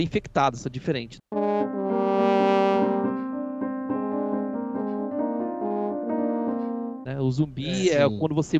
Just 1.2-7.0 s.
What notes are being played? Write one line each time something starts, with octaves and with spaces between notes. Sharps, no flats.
G#3 D4
C4
G3
A#3
A#3
C4
A#3
C4
C4
D4
C4
G#3 C4
D4
C4
A#3
G#3 C4
D4
D4
A#3 D#4
F4
G#3 F4
D4
A#3
D#4
D4
C4